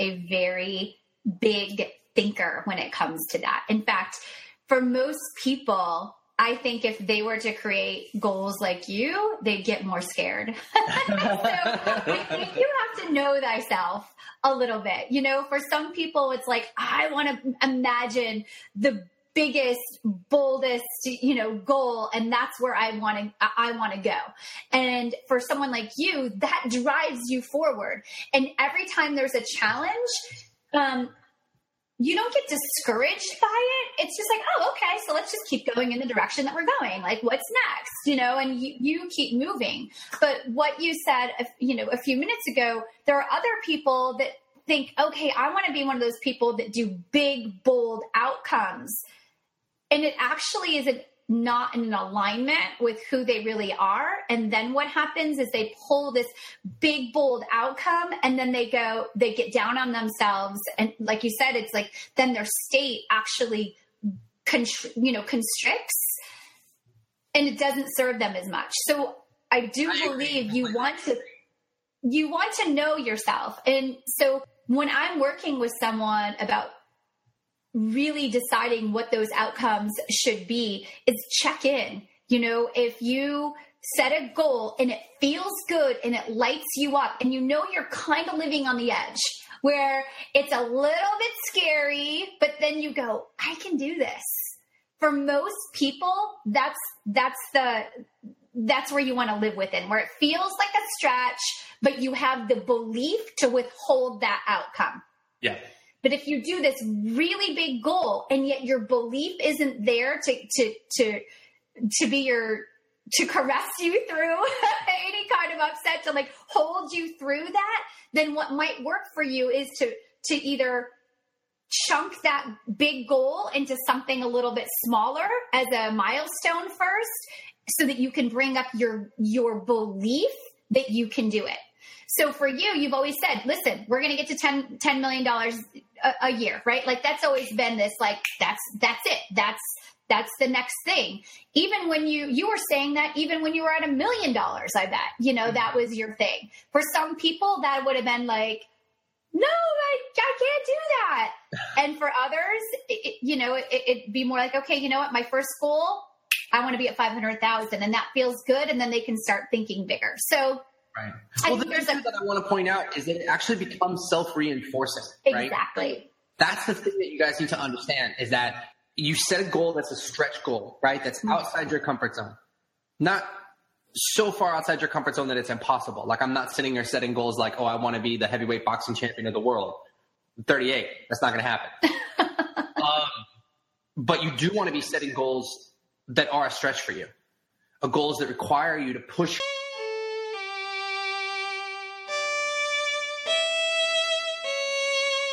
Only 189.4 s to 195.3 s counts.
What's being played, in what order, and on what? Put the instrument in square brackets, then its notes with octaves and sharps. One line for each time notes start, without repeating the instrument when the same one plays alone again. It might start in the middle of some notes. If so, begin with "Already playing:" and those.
Already playing: [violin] C#5
A4
G4
D5
E5
C#5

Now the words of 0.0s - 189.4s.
a very big thinker when it comes to that. In fact, for most people, I think if they were to create goals like you, they'd get more scared. so I think you have to know thyself a little bit. You know, for some people, it's like, I want to imagine the biggest boldest you know goal and that's where i want to i want to go and for someone like you that drives you forward and every time there's a challenge um, you don't get discouraged by it. It's just like, oh, okay, so let's just keep going in the direction that we're going. Like, what's next? You know, and you, you keep moving. But what you said, you know, a few minutes ago, there are other people that think, okay, I want to be one of those people that do big, bold outcomes. And it actually isn't not in alignment with who they really are. And then what happens is they pull this big, bold outcome and then they go, they get down on themselves. And like you said, it's like then their state actually, you know, constricts and it doesn't serve them as much. So I do I believe you want to, you want to know yourself. And so when I'm working with someone about really deciding what those outcomes should be is check in. You know, if you set a goal and it feels good and it lights you up and you know you're kind of living on the edge where it's a little bit scary, but then you go, I can do this. For most people, that's that's the that's where you want to live within, where it feels like a stretch, but you have the belief to withhold that outcome. Yeah. But if you do this really big goal and yet your belief isn't there to to to to be your to caress you through any kind of upset to like hold you through that, then what might work for you is to to either chunk that big goal into something a little bit smaller as a milestone first so that you can bring up your your belief that you can do it. So for you, you've always said, listen, we're going to get to 10, $10 million a, a year, right? Like that's always been this, like, that's, that's it. That's, that's the next thing. Even when you you were saying that even when you were at a million dollars, I bet, you know, that was your thing. For some people that would have been like, no, I, I can't do that. And for others, it, you know, it, it'd be more like, okay, you know what, my first goal, I want to be at 500,000 and that feels good. And then they can start thinking bigger. So Right. Well, the thing that I want to point out is that it actually becomes self-reinforcing. Right? Exactly. That's the thing that you guys need to understand is that you set a goal that's a stretch goal, right? That's mm-hmm. outside your comfort zone. Not so far outside your comfort zone that it's impossible. Like I'm not sitting there setting goals like, oh, I want to be the heavyweight boxing champion of the world. 38. That's not going to happen. um, but you do want to be setting goals that are a stretch for you. A goals that require you to push